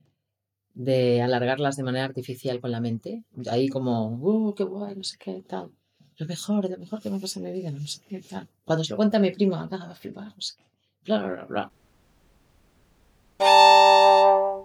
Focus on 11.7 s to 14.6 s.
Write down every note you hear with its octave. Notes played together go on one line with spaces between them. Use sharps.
G3 A5 A#5